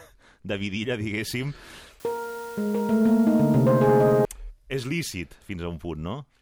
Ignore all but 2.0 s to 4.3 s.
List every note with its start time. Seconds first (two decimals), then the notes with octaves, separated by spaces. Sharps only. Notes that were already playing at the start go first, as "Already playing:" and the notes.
2.05 A#4
2.57 G#3
2.74 A#4
2.89 A3
3.05 A#3
3.27 D#4
3.39 D3
3.54 C3
3.67 C5
3.81 G#4
4.00 D#5